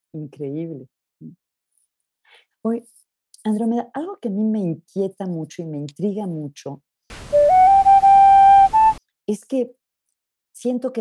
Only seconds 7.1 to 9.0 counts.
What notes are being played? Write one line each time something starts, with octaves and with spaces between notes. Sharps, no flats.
D5
F#5
G5
G5
G5
A5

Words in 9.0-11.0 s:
es que siento que